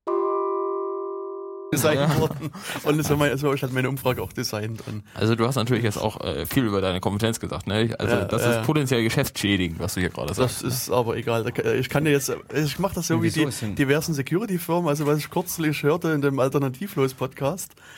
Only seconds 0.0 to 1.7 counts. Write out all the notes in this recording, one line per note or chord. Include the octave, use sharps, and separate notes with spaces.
F4 G4 D#5 B5 C6 D6